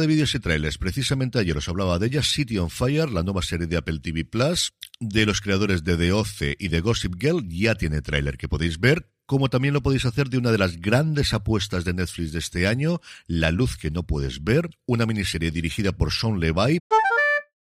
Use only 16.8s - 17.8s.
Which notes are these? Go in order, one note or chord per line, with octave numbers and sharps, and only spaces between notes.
A4
A5
G5
A#4
D5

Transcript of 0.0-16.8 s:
de vídeos y trailers, precisamente ayer os hablaba de ella, City on Fire, la nueva serie de Apple TV Plus, de los creadores de The Oce y de Gossip Girl, ya tiene tráiler que podéis ver como también lo podéis hacer de una de las grandes apuestas de Netflix de este año, La luz que no puedes ver, una miniserie dirigida por Sean Levy,